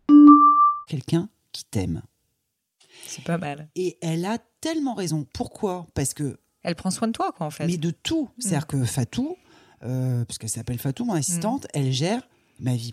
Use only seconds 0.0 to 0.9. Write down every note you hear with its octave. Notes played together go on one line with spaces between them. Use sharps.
D4
D6